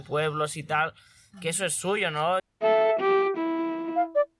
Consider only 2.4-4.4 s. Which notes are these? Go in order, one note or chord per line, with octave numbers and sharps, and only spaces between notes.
A4 E5
G4
E4
F5
D5